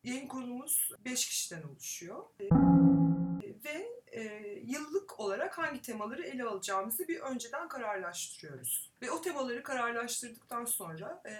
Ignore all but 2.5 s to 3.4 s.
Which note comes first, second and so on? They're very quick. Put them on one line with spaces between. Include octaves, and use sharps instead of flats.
E3 C4 C#4 F3